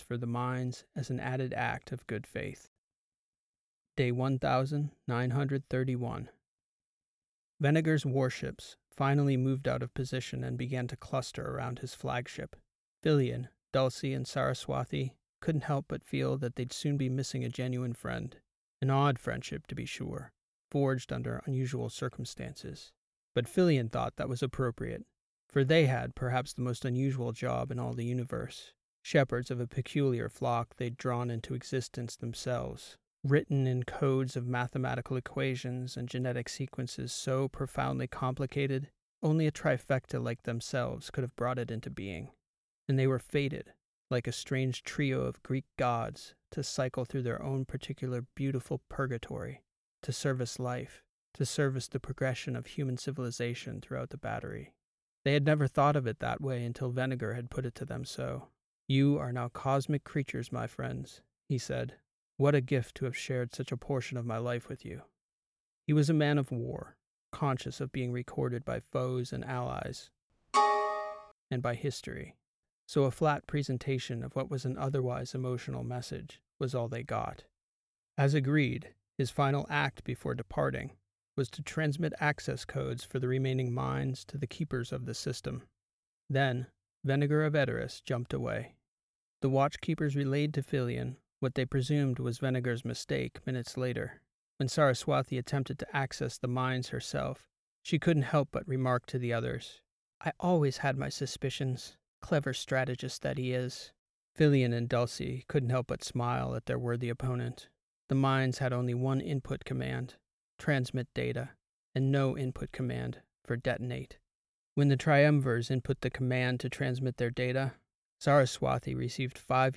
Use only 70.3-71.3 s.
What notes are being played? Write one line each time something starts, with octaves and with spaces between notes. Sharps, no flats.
G#4 D5 D#5 C#6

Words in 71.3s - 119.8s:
and by history. So a flat presentation of what was an otherwise emotional message was all they got. As agreed, his final act before departing was to transmit access codes for the remaining mines to the keepers of the system. Then, Venegar of Edoras jumped away. The watchkeepers relayed to Filion what they presumed was Venegar's mistake minutes later. When Saraswathi attempted to access the mines herself, she couldn't help but remark to the others, I always had my suspicions. Clever strategist that he is. Filion and Dulcie couldn't help but smile at their worthy opponent. The mines had only one input command transmit data, and no input command for detonate. When the Triumvirs input the command to transmit their data, Saraswathi received five